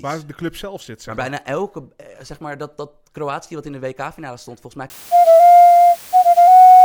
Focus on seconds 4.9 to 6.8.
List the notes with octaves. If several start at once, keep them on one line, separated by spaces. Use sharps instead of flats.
F5
E5
F5
F#5
F5
F5
F#5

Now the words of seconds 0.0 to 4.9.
waar de club zelf zit. Zeg Maar maar. bijna elke, eh, zeg maar, dat, dat Kroatië wat in de WK-finale stond, volgens mij